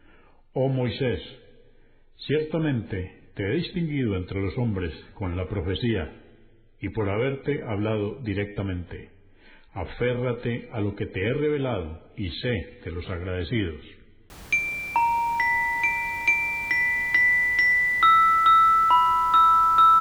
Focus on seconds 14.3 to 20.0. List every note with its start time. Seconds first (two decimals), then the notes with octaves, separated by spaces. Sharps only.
14.53 D7
14.96 A#5
15.40 B6
15.84 D7
16.28 D7
16.71 B6
17.14 B6
17.59 B6
18.03 E6
18.46 E6
18.90 B5
19.34 E6
19.78 E6